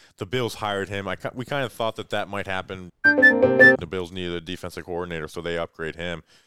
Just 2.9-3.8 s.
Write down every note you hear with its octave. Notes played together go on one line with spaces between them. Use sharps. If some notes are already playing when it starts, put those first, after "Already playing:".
D4 G6
C4 A6
A#3
C3 C4
C3 C4 A6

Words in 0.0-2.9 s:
The Bills hired him. I we kind of thought that that might happen.